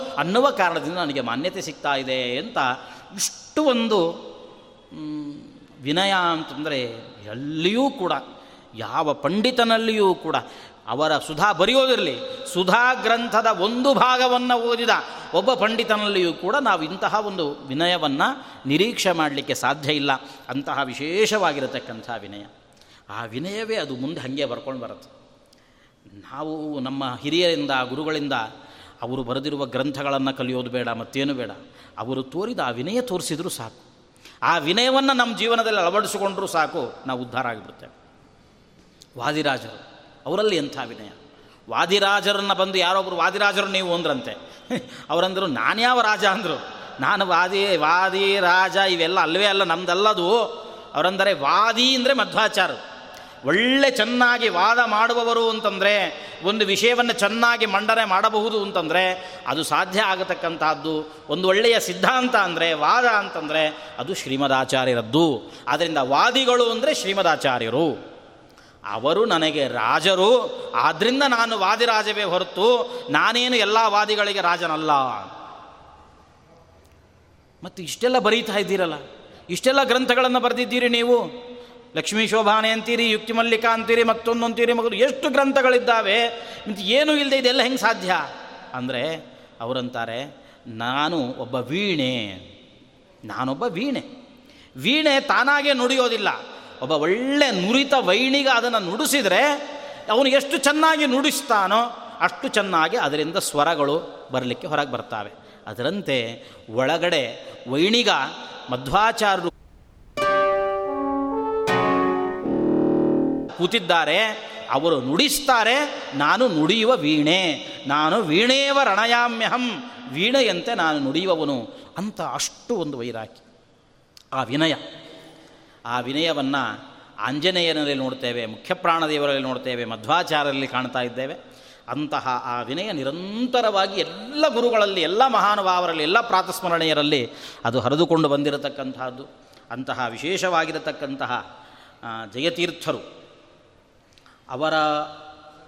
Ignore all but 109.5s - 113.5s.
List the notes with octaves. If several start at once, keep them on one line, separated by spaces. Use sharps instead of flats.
G4 D5
C#4
A4
F#3 G#3 C#4 F#4
D#1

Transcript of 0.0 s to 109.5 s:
ಅನ್ನುವ ಕಾರಣದಿಂದ ನನಗೆ ಮಾನ್ಯತೆ ಸಿಗ್ತಾ ಇದೆ ಅಂತ ಇಷ್ಟು ಒಂದು ವಿನಯ ಅಂತಂದರೆ ಎಲ್ಲಿಯೂ ಕೂಡ, ಯಾವ ಪಂಡಿತನಲ್ಲಿಯೂ ಕೂಡ ಅವರ ಸುಧಾ ಬರೆಯೋದಿರಲಿ. ಸುಧಾ ಗ್ರಂಥದ ಒಂದು ಭಾಗವನ್ನು ಓದಿದ ಒಬ್ಬ ಪಂಡಿತನಲ್ಲಿಯೂ ಕೂಡ ನಾವು ಇಂತಹ ಒಂದು ವಿನಯವನ್ನು ನಿರೀಕ್ಷೆ ಮಾಡಲಿಕ್ಕೆ ಸಾಧ್ಯ ಇಲ್ಲ. ಅಂತಹ ವಿಶೇಷವಾಗಿರತಕ್ಕಂಥ ವಿನಯ. ಆ ವಿನಯವೇ ಅದು ಮುಂದೆ ಹಾಗೆ ಬರ್ಕೊಂಡು ಬರುತ್ತೆ. ನಾವು ನಮ್ಮ ಹಿರಿಯರಿಂದ, ಗುರುಗಳಿಂದ ಅವರು ಬರೆದಿರುವ ಗ್ರಂಥಗಳನ್ನು ಕಲಿಯೋದು ಬೇಡ, ಮತ್ತೇನು ಬೇಡ. ಅವರು ತೋರಿದ ಆ ವಿನಯ ತೋರಿಸಿದರೂ ಸಾಕು. ಆ ವಿನಯವನ್ನು ನಮ್ಮ ಜೀವನದಲ್ಲಿ ಅಳವಡಿಸಿಕೊಂಡ್ರೂ ಸಾಕು. ನಾವು ಉದ್ಧಾರ ಆಗಿಬಿಡ್ತೇವೆ. ವಾದಿರಾಜರು ಅವರಲ್ಲಿ ಎಂಥ ವಿನಯ? ವಾದಿರಾಜರನ್ನು ಬಂದು ಯಾರೊಬ್ಬರು ವಾದಿರಾಜರು ನೀವು ಅಂದ್ರಂತೆ. ಅವರಂದರು, ನಾನ್ಯಾವ ರಾಜ ಅಂದರು. ನಾನು ವಾದಿ ವಾದಿ ರಾಜ ಇವೆಲ್ಲ ಅಲ್ಲವೇ ಅಲ್ಲ, ನಮ್ದಲ್ಲದು. ಅವರಂದರೆ ವಾದಿ ಅಂದರೆ ಮಧ್ವಾಚಾರ ಒಳ್ಳೆ ಚೆನ್ನಾಗಿ ವಾದ ಮಾಡುವವರು ಅಂತಂದರೆ, ಒಂದು ವಿಷಯವನ್ನು ಚೆನ್ನಾಗಿ ಮಂಡನೆ ಮಾಡಬಹುದು ಅಂತಂದರೆ, ಅದು ಸಾಧ್ಯ ಆಗತಕ್ಕಂಥದ್ದು. ಒಂದು ಒಳ್ಳೆಯ ಸಿದ್ಧಾಂತ ಅಂದರೆ, ವಾದ ಅಂತಂದರೆ, ಅದು ಶ್ರೀಮದಾಚಾರ್ಯರದ್ದು. ಆದ್ದರಿಂದ ವಾದಿಗಳು ಅಂದರೆ ಶ್ರೀಮದಾಚಾರ್ಯರು. ಅವರು ನನಗೆ ರಾಜರು ಆದ್ದರಿಂದ ನಾನು ವಾದಿರಾಜವೇ ಹೊರತು ನಾನೇನು ಎಲ್ಲ ವಾದಿಗಳಿಗೆ ರಾಜನಲ್ಲ. ಮತ್ತು ಇಷ್ಟೆಲ್ಲ ಬರೀತಾ ಇದ್ದೀರಲ್ಲ, ಇಷ್ಟೆಲ್ಲ ಗ್ರಂಥಗಳನ್ನು ಬರೆದಿದ್ದೀರಿ ನೀವು? ಲಕ್ಷ್ಮೀ ಶೋಭಾನೆ ಅಂತೀರಿ, ಯುಕ್ತಿ ಮಲ್ಲಿಕ ಅಂತೀರಿ, ಮತ್ತೊಂದು ಅಂತೀರಿ ಮಗು ಎಷ್ಟು ಗ್ರಂಥಗಳಿದ್ದಾವೆ? ಏನೂ ಇಲ್ಲದೆ ಇದೆಲ್ಲ ಹೆಂಗೆ ಸಾಧ್ಯ? ಅಂದರೆ ಅವರಂತಾರೆ, ನಾನು ಒಬ್ಬ ವೀಣೆ. ನಾನೊಬ್ಬ ವೀಣೆ. ವೀಣೆ ತಾನಾಗೆ ನುಡಿಯೋದಿಲ್ಲ. ಒಬ್ಬ ಒಳ್ಳೆ ನುರಿತ ವೈಣಿಗ ಅದನ್ನು ನುಡಿಸಿದರೆ ಅವನು ಎಷ್ಟು ಚೆನ್ನಾಗಿ ನುಡಿಸ್ತಾನೋ ಅಷ್ಟು ಚೆನ್ನಾಗಿ ಅದರಿಂದ ಸ್ವರಗಳು ಬರಲಿಕ್ಕೆ ಹೊರಗೆ ಬರ್ತಾವೆ. ಅದರಂತೆ ಒಳಗಡೆ ವೈಣಿಗ ಮಧ್ವಾಚಾರ್ಯರು